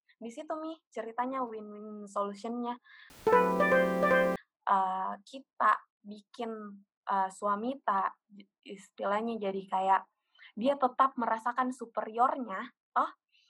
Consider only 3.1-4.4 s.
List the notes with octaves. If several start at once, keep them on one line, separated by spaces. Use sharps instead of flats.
A4
F#3 A3 C4 E4 G4 B4
D5
C5
D5
C5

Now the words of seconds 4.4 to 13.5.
Eh, kita bikin eh, suami tak istilahnya jadi kayak dia tetap merasakan superiornya oh